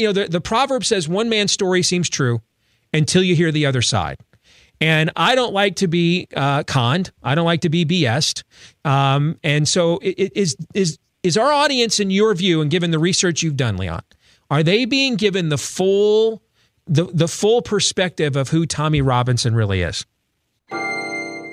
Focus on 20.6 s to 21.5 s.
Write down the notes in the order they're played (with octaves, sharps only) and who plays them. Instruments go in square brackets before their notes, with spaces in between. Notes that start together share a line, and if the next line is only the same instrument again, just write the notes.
[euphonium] G2 [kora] A#2 D3 E3 [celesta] G5 D6 F6 [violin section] C7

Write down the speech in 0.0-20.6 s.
You know, the, the proverb says one man's story seems true until you hear the other side. And I don't like to be uh, conned. I don't like to be BS'd. Um, and so, is is is our audience, in your view, and given the research you've done, Leon, are they being given the full the the full perspective of who Tommy Robinson really is?